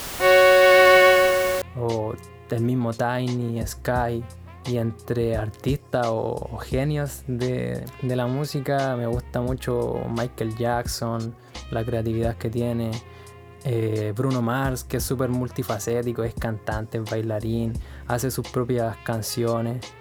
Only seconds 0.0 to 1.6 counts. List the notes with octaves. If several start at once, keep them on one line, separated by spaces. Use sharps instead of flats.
F#4 C#5